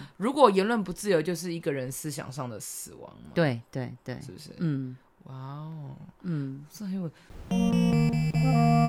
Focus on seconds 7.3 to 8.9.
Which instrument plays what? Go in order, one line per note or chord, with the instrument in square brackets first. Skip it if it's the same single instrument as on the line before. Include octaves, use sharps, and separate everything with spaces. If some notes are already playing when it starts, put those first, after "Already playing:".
[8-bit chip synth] F#3 [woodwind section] A#3
[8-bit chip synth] F3
D#3
D#3
[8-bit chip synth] D#3 [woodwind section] A#3
[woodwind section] C4
A#3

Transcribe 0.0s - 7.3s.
如果言论不自由，就是一个人思想上的死亡嘛。对对对，是不是？嗯，哇哦，嗯，所以我，